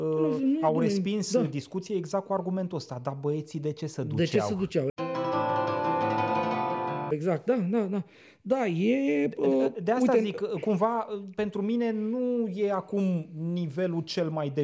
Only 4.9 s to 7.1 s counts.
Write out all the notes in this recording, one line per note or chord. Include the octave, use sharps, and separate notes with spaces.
E3 C4
C3 E4
E4
A2 D4
F3
C4
G2 D4
E3 C4
A2 B3
A3
F3 B3
A3
F3 B3
A3
C3 B3
F3
D3